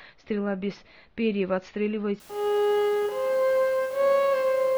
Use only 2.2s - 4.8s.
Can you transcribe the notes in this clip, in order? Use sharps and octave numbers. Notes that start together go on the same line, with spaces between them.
G#4
C5
C#5
C5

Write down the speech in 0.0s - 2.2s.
стрела без перьев, отстреливает